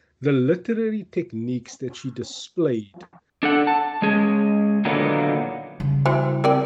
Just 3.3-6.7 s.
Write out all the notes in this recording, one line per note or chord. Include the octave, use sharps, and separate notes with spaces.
D4 A4 F#5
A5
G#3 C#4 G#4
A#2 D3 D#3 F#3 A#3 B3
C#3 G3
E3 F#4 C5 G5
C4 A#4 D5 G5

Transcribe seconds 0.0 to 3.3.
the literary techniques that she displayed